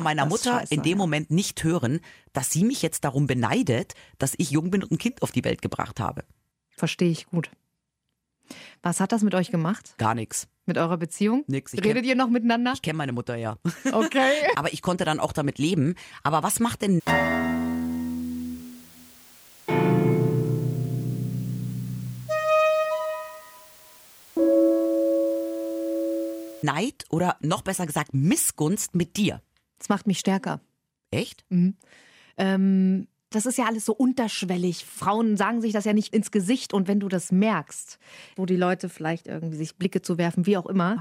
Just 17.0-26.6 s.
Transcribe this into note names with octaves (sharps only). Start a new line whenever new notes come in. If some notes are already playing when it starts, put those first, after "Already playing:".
E2 F5 A#5
B1 C3 D#3 F#3 F4 A4
D#5
B5
E4 C#5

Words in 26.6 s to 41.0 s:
Neid oder noch besser gesagt Missgunst mit dir? Das macht mich stärker. Echt? Ähm, das ist ja alles so unterschwellig. Frauen sagen sich das ja nicht ins Gesicht. Und wenn du das merkst, wo die Leute vielleicht irgendwie sich Blicke zu werfen, wie auch immer,